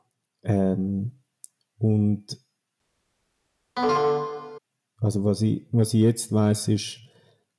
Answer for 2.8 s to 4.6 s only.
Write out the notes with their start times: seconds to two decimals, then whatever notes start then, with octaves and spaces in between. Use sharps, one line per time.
3.77 B3
3.83 D3
3.89 F4
3.95 D3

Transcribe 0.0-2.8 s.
Ähm, und